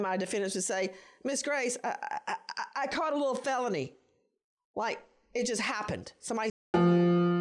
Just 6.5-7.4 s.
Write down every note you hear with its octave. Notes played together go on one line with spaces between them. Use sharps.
F3